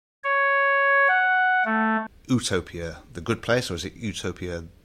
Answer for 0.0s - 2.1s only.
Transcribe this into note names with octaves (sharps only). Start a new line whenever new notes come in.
C#5
F#5
A3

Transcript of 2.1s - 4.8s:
Utopia the good place, or is it Utopia